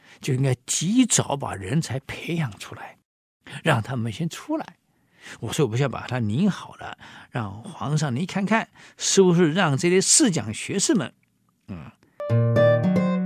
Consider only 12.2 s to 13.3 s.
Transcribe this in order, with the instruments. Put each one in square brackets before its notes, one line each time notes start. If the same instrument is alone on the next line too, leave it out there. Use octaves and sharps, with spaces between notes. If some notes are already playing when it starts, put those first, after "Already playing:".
Already playing: [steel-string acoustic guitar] D5
A#2
D#3 D5
F#3
C5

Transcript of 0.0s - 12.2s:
就应该及早把人才培养出来，让他们先出来。我说，我不想把他拧好了，让皇上您看看，是不是让这些侍讲学士们，嗯，